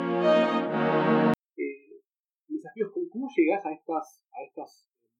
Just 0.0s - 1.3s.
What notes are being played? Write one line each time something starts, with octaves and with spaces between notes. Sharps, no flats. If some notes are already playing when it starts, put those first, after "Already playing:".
Already playing: F3 A#3 C#4
D#4 D#5
D#3 F#3 A#3 C#4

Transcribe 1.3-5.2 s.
eh, desafíos, ¿cómo, llegas a estas, a estas